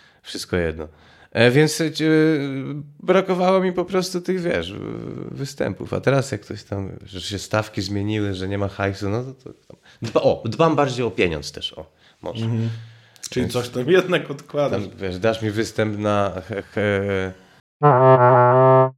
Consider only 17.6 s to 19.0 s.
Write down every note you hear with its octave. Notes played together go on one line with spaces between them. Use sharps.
D3
B2
C3
B2
C3
B2
C3